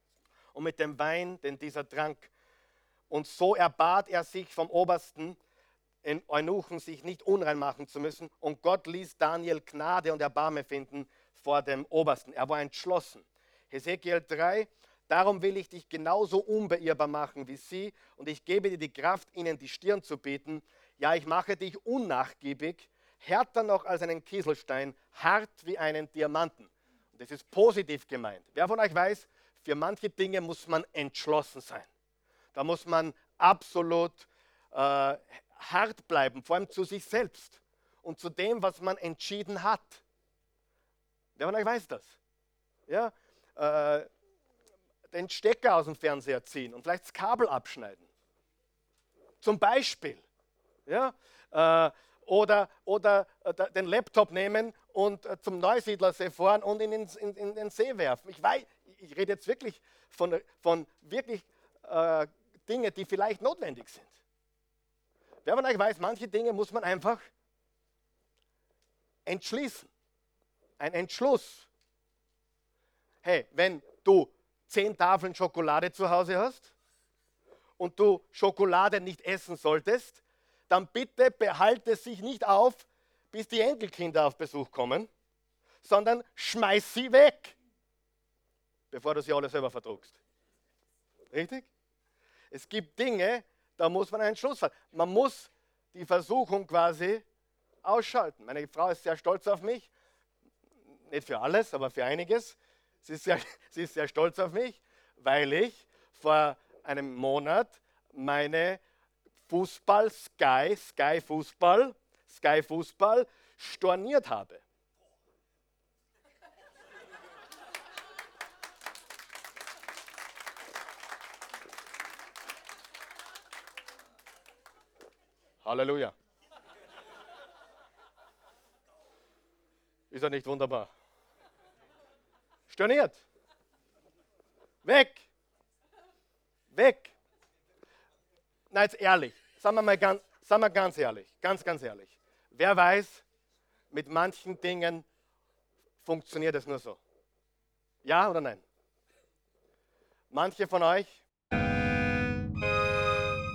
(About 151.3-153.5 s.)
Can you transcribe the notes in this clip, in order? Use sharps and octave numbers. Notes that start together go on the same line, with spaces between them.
F#1 D#2 G#2 B3 F5 G5
G#3 C5 D#6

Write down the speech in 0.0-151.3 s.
und mit dem Wein, den dieser trank. Und so erbat er sich vom Obersten, in Eunuchen sich nicht unrein machen zu müssen. Und Gott ließ Daniel Gnade und Erbarme finden vor dem Obersten. Er war entschlossen. Hesekiel 3, darum will ich dich genauso unbeirrbar machen wie sie und ich gebe dir die Kraft, ihnen die Stirn zu bieten. Ja, ich mache dich unnachgiebig härter noch als einen Kieselstein, hart wie einen Diamanten. Und das ist positiv gemeint. Wer von euch weiß, für manche Dinge muss man entschlossen sein. Da muss man absolut äh, hart bleiben, vor allem zu sich selbst und zu dem, was man entschieden hat. Wer von euch weiß das? Ja? Äh, den Stecker aus dem Fernseher ziehen und vielleicht das Kabel abschneiden. Zum Beispiel. Ja? Äh, oder, oder äh, den Laptop nehmen und äh, zum Neusiedlersee fahren und ihn in, in, in, den See werfen. Ich weiß, ich rede jetzt wirklich von, von wirklich äh, Dingen, die vielleicht notwendig sind. Wer von euch weiß, manche Dinge muss man einfach entschließen. Ein Entschluss. Hey, wenn du zehn Tafeln Schokolade zu Hause hast und du Schokolade nicht essen solltest, dann bitte behalte sich nicht auf, bis die Enkelkinder auf Besuch kommen, sondern schmeiß sie weg, bevor du sie alle selber verdruckst. Richtig? Es gibt Dinge, da muss man einen Schluss fahren. Man muss die Versuchung quasi ausschalten. Meine Frau ist sehr stolz auf mich. Nicht für alles, aber für einiges. Sie ist sehr, sie ist sehr stolz auf mich, weil ich vor einem Monat meine Fußball, Sky, Sky Fußball, Sky Fußball storniert habe. Halleluja. Ist er nicht wunderbar? Storniert. Weg. Weg. Na, jetzt ehrlich. Sagen wir mal ganz, sagen wir ganz ehrlich. Ganz, ganz ehrlich. Wer weiß, mit manchen Dingen funktioniert es nur so. Ja oder nein? Manche von euch,